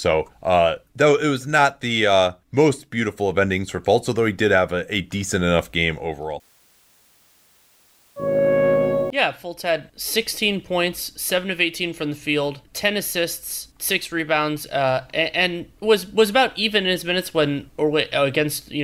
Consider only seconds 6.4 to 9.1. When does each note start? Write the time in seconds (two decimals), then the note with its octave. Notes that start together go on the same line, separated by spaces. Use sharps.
8.18 G#1 B2 C#5